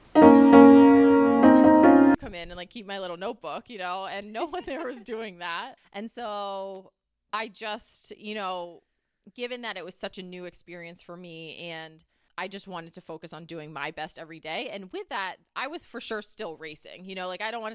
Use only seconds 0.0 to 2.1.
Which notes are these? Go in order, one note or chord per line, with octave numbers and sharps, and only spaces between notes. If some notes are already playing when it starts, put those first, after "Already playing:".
D#4
A#3 C#4
A#3 C#4
C4 D#4
C4 D#4
C#4 F4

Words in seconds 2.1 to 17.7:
come in and like keep my little notebook, you know, and no one there was doing that. And so I just, you know, given that it was such a new experience for me and I just wanted to focus on doing my best every day. And with that, I was for sure still racing, you know, like I don't want